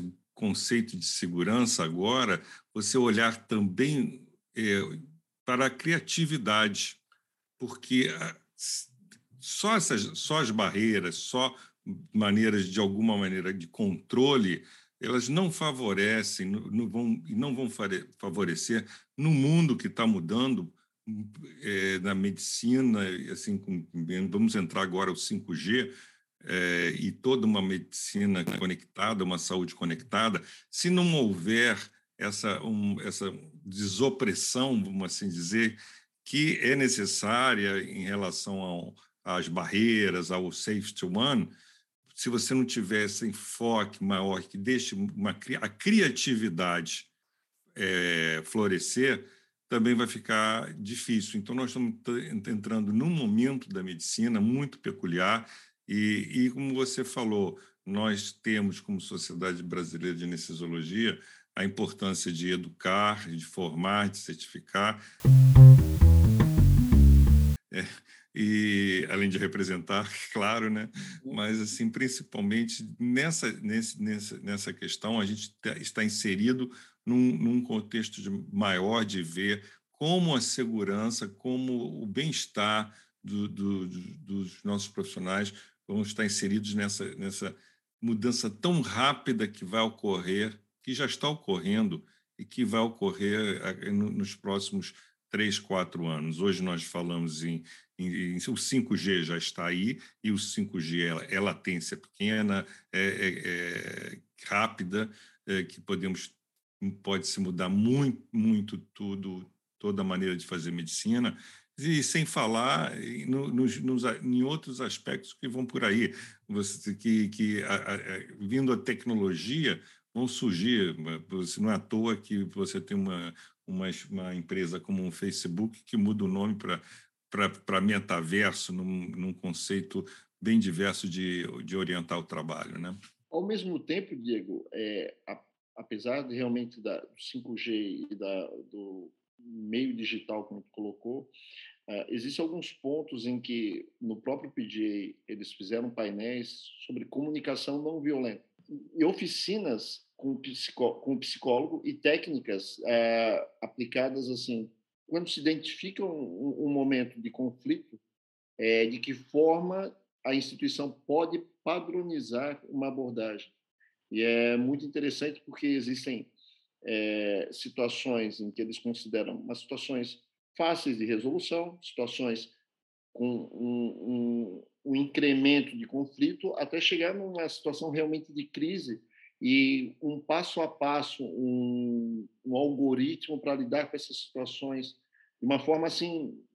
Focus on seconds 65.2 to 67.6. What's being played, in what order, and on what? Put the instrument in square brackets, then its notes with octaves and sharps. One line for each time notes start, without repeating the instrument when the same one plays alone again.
[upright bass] C3
C3
D#2
E2
A2
D#3
F#1
B3
C#2
D2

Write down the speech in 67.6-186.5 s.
é, e além de representar, claro, né? Mas assim, principalmente nessa nesse, nessa nessa questão, a gente tá, está inserido num, num contexto de, maior de ver como a segurança, como o bem-estar do, do, dos nossos profissionais vão estar inseridos nessa nessa mudança tão rápida que vai ocorrer, que já está ocorrendo e que vai ocorrer nos próximos três, quatro anos. Hoje nós falamos em, em, em, o 5G já está aí e o 5G é, é latência pequena, é, é, é rápida, é, que podemos pode se mudar muito, muito tudo, toda a maneira de fazer medicina e sem falar no, nos, nos, em outros aspectos que vão por aí, você, que, que a, a, vindo a tecnologia vão surgir, não é à toa que você tem uma, uma, uma empresa como o Facebook que muda o nome para metaverso, num, num conceito bem diverso de, de orientar o trabalho. Né? Ao mesmo tempo, Diego, é, a, apesar de realmente da, do 5G e da, do meio digital, como tu colocou, uh, existem alguns pontos em que, no próprio PGA, eles fizeram painéis sobre comunicação não violenta. E oficinas com, psicó com psicólogo e técnicas é, aplicadas assim. Quando se identifica um, um momento de conflito, é, de que forma a instituição pode padronizar uma abordagem. E é muito interessante porque existem é, situações em que eles consideram umas situações fáceis de resolução, situações com um, um, um incremento de conflito, até chegar numa situação realmente de crise e um passo a passo, um, um algoritmo para lidar com essas situações de uma forma assim,